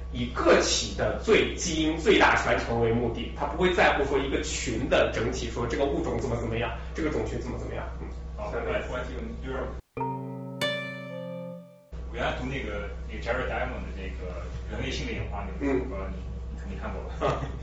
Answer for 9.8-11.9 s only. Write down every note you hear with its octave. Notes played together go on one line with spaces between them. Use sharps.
C3 F#3 A4 A#5
D5
F3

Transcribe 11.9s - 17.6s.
我原来读那个那个 Jared Diamond 的那个人类性的演化那本书，我不知道你 你肯定看过吧？